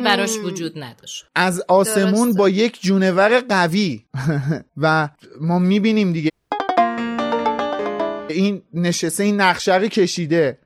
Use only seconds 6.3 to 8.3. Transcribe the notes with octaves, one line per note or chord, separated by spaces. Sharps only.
G#4
G4
F#4
A#3 F4
A#3
D4 G4
A#4
D4
A4
D4 G#4
G4
G#3
F4
D4 E4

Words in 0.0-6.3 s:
براش وجود نداشت از آسمون درسته. با یک جونور قوی و ما می‌بینیم دیگه.